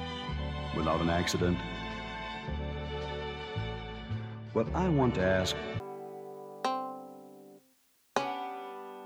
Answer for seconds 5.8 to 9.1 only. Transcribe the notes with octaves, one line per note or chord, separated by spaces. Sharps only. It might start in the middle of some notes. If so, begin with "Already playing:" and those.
Already playing: D3 G3 B3 E4
C4
G3 B3 C#4 D4